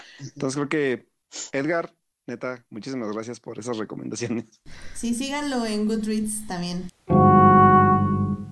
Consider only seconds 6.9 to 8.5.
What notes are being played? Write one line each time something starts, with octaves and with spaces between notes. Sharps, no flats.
G1 G#2 F3 F#4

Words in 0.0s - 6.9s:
Entonces creo que Edgar, Neta, muchísimas gracias por esas recomendaciones. Sí, síganlo en Goodreads también.